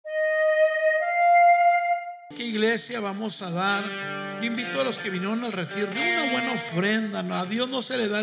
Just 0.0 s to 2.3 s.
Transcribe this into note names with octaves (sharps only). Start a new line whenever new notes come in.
D#5
F5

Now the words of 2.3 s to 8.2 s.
que iglesia, vamos a dar. Invito a los que vinieron al retiro, de una buena ofrenda. A Dios no se le da